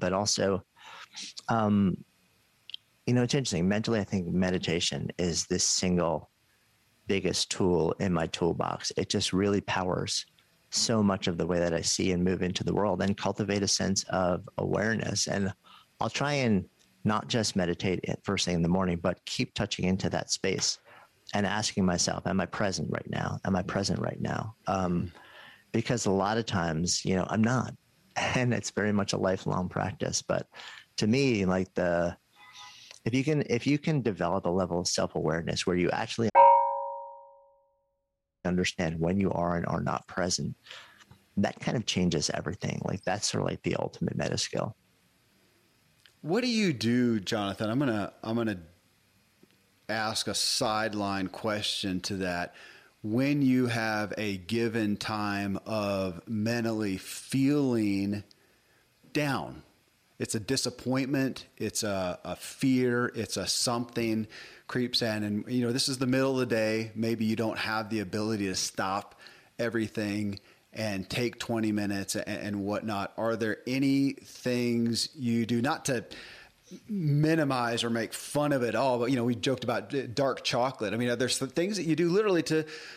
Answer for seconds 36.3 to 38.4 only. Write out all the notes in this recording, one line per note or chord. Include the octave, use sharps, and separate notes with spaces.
C#5 G5 G#5 A#5 B5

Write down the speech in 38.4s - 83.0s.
understand when you are and are not present, that kind of changes everything. Like that's sort of like the ultimate meta skill. What do you do, Jonathan? I'm gonna I'm gonna ask a sideline question to that when you have a given time of mentally feeling down. It's a disappointment, it's a, a, fear, it's a something creeps in. And, you know, this is the middle of the day. Maybe you don't have the ability to stop everything and take 20 minutes and, and whatnot. Are there any things you do, not to minimize or make fun of it all. But you know, we joked about dark chocolate. I mean, there's things that you do literally to